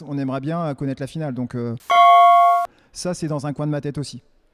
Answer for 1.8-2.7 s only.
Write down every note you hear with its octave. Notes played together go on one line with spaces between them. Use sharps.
F5 C#6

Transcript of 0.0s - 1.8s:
On aimerait bien connaître la finale. Donc